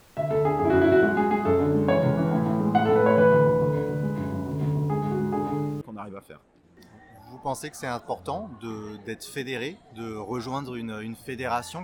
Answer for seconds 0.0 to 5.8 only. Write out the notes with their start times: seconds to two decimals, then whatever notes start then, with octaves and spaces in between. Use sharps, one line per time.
0.17 D2 E5
0.31 D2 A4
0.45 D3 G#4
0.59 F#2 G#4
0.65 E4
0.70 F#4
0.73 F#2
0.81 E4
0.88 F#2 F#4
1.02 G#3 F#4
1.17 G#3 G#4
1.31 G#3 G#4
1.45 F#2 A4
1.60 D3
1.74 G#3
1.88 E3 C#5
2.03 C#2
2.17 E3
2.31 A2
2.46 A2
2.60 G#3
2.75 A2 F#5
2.85 A4
2.89 A2
2.96 B4
3.03 A3 C#5
3.17 E3 B4
3.31 D2
3.46 D2
3.61 D2
3.74 D3
3.89 D2
4.03 G#3
4.17 F#2
4.32 F#2
4.46 D2
4.61 D2
4.75 D2
4.90 G#3 G#4
5.04 G#2
5.11 F#4
5.19 G#3
5.32 D3 G#4
5.47 D3